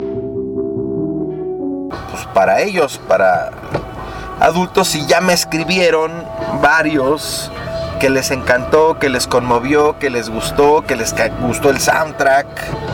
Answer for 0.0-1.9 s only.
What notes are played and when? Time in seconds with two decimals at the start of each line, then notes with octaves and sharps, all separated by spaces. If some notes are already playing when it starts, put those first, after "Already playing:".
Already playing: C2
0.14 C2
0.35 C2
0.56 C2
0.76 C2
0.97 D#3
1.18 F#4
1.38 F#4
1.59 C#4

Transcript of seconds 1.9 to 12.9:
pues, para ellos, para adultos, y ya me escribieron varios que les encantó, que les conmovió, que les gustó, que les gustó el soundtrack.